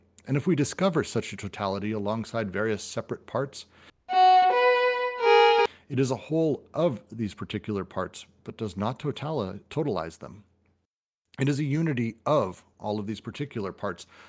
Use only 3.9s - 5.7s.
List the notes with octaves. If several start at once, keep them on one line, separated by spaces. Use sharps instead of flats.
F#4
B4
G#4 A#4